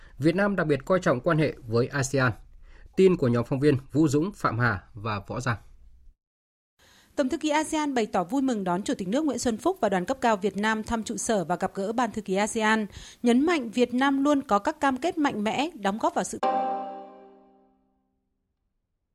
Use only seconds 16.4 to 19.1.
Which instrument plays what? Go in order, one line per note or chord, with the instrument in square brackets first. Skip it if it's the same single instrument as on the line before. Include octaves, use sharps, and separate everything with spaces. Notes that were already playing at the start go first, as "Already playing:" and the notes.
[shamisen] G3 C4 D#4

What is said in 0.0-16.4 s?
Việt Nam đặc biệt coi trọng quan hệ với ASEAN. Tin của nhóm phóng viên Vũ Dũng, Phạm Hà và Võ Giang. Tổng thư ký ASEAN bày tỏ vui mừng đón Chủ tịch nước Nguyễn Xuân Phúc và đoàn cấp cao Việt Nam thăm trụ sở và gặp gỡ Ban thư ký ASEAN, nhấn mạnh Việt Nam luôn có các cam kết mạnh mẽ đóng góp vào sự